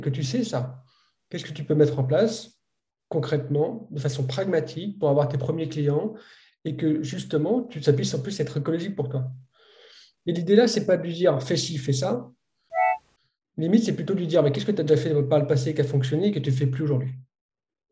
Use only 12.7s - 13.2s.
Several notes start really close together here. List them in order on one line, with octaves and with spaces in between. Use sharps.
E5 F#5 A5